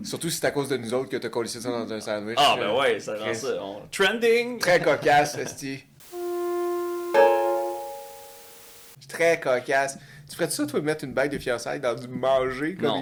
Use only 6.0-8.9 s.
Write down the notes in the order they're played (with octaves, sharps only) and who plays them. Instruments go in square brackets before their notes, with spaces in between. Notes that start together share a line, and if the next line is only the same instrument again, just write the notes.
[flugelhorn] F4
[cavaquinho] A4 A#4 G#5 [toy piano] C#5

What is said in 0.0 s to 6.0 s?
Surtout si c'est à cause de nous autres que t'as collé ça dans un sandwich. Ah, ben Euh, ouais, ça rend Chris. ça. on- Trending. Très cocasse, Esti.